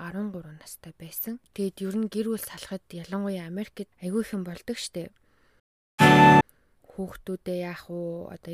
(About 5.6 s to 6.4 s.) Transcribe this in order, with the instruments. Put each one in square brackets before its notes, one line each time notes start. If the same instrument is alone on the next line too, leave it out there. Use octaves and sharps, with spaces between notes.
[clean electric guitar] D2 D3 F#3 B3 D4 [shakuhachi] A5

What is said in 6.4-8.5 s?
хүүхдүүдээ яах уу одоо